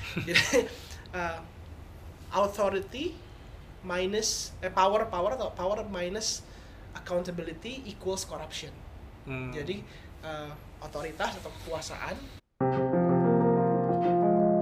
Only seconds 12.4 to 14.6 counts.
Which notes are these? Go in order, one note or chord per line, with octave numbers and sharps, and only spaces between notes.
C3
C3
F3
C3
A#3
A#3
F4
F3
F4
F3
G#3
G#3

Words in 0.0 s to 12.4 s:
jadi eh, authority minus eh, power power atau power minus accountability equals corruption Hmm. jadi eh, otoritas atau kekuasaan